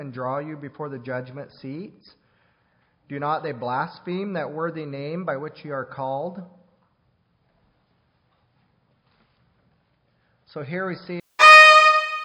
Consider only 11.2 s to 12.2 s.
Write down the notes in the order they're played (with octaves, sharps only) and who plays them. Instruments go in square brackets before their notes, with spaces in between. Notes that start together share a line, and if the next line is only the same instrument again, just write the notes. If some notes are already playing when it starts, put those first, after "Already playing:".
[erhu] D#5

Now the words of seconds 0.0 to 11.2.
and draw you before the judgment seats? Do not they blaspheme that worthy name by which ye are called? So here we see